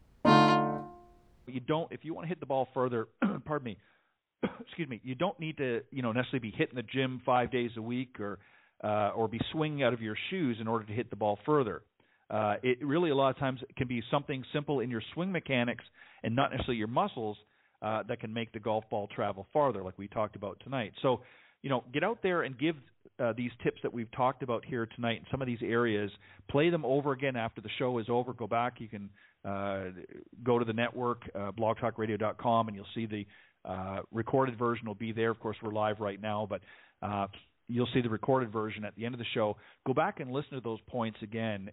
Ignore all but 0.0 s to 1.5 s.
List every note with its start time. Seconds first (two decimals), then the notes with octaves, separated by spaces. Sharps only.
0.25 D3 A3 D#4 F4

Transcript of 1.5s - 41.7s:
you don't if you want to hit the ball further pardon me excuse me you don't need to you know necessarily be hitting the gym 5 days a week or uh or be swinging out of your shoes in order to hit the ball further. Uh it really a lot of times can be something simple in your swing mechanics and not necessarily your muscles uh that can make the golf ball travel farther like we talked about tonight. So you know, get out there and give uh, these tips that we've talked about here tonight in some of these areas. Play them over again after the show is over. Go back. You can uh, go to the network, uh, blogtalkradio.com, and you'll see the uh, recorded version will be there. Of course, we're live right now, but uh, you'll see the recorded version at the end of the show. Go back and listen to those points again.